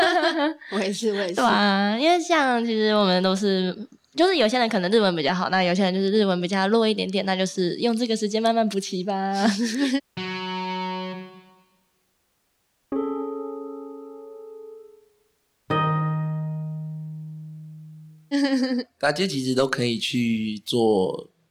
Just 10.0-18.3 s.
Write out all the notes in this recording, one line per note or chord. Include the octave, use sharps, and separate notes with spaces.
F#3
C#4 G#4 A4
D#3 D#5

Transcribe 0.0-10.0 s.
我也是，我也是。对啊，因为像其实我们都是，就是有些人可能日文比较好，那有些人就是日文比较弱一点点，那就是用这个时间慢慢补齐吧。